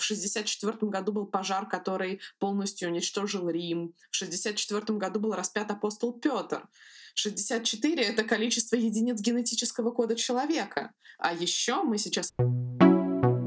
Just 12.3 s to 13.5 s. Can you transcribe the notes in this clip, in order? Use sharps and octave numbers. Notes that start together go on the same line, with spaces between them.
B2
F#3 C#4 E4
B2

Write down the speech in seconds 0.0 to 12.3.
В 64 году был пожар, который полностью уничтожил Рим. В 64 году был распят апостол Петр. 64— это количество единиц генетического кода человека. А еще мы сейчас